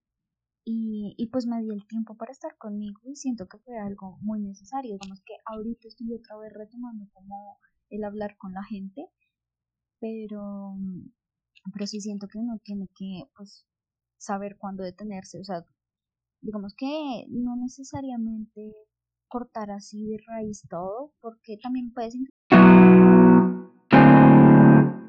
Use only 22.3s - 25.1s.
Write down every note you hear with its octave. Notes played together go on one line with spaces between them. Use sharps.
B2 F#3 B3 E4 F#4
A2 D3 F#3 A#3 C4 G#4